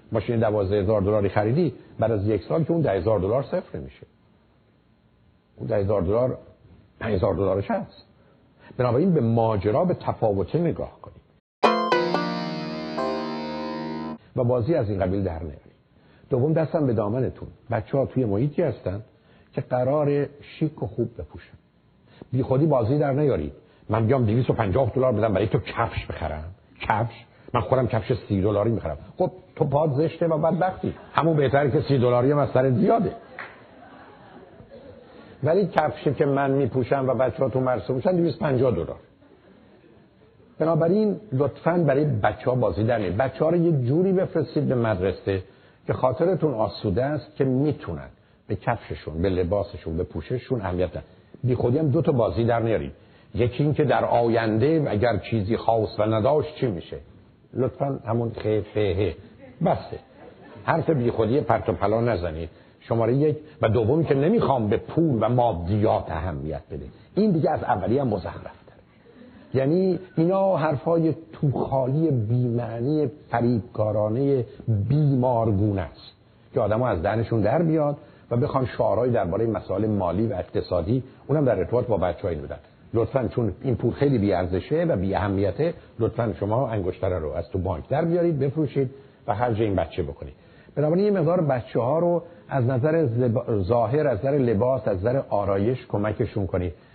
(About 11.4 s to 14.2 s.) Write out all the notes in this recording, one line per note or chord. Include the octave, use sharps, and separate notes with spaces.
F3 A3 B4 C6
D#3 F3 A#3 F4 B4
D4
E4 G4 C5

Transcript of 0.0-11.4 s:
ماشین 12000 دلاری خریدی بعد از یک سال که اون 10000 دلار صفر میشه. اون 10000 دلار 5000 دلارش هست. بنابراین به ماجرا به تفاوت نگاه کنید